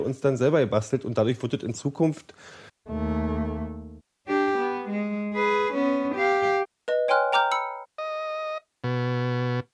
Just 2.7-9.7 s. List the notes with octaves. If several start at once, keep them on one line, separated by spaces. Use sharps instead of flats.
D#2 A3
D4 G4
B3
G#3
G#4 B4
B3 C#4
G4 F5
B4 D#5
C#5 G5 G#5 C6 F6 F#6
G5 A#5 D6 F6 G6
B5 E6 C#7
D#5
B2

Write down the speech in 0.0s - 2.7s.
uns dann selber gebastelt und dadurch wird es in Zukunft